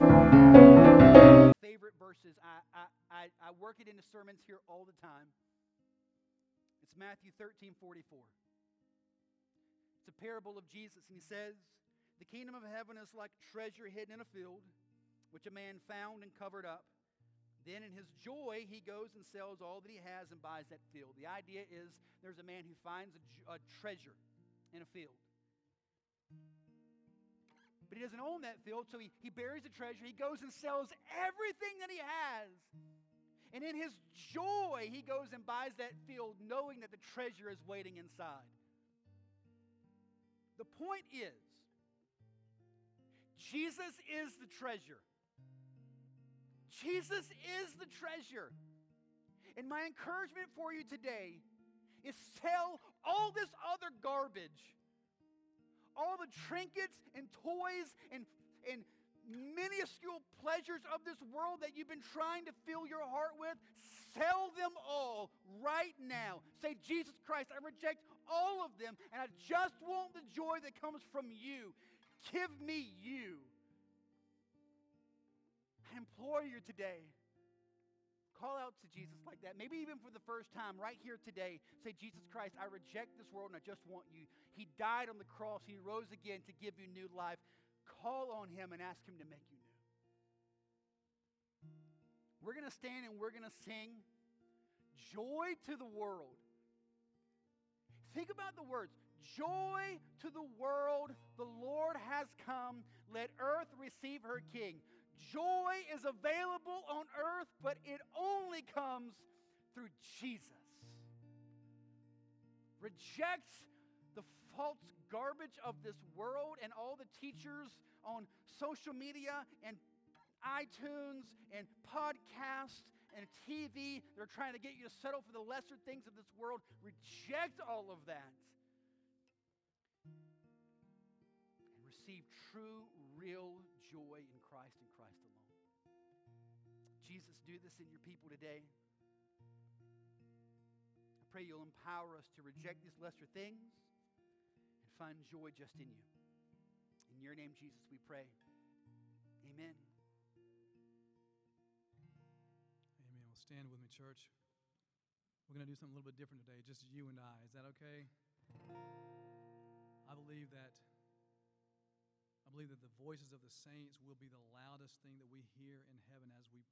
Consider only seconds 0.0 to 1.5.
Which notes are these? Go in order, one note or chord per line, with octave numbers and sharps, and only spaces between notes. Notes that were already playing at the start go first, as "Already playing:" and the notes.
Already playing: E3 C4 D4
D2
C#3
C2 B3 C#4
E3
C4 D4
C2
C#4 D#4
C3